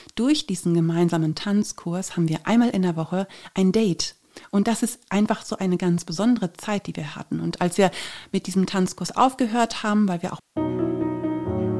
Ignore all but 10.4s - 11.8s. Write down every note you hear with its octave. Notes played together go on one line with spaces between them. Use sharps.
B2 F#3 D#4
E4
D#4
D#4
A2 F#3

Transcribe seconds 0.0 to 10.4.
durch diesen gemeinsamen Tanzkurs haben wir einmal in der Woche ein Date. Und das ist einfach so eine ganz besondere Zeit, die wir hatten. Und als wir mit diesem Tanzkurs aufgehört haben, weil wir auch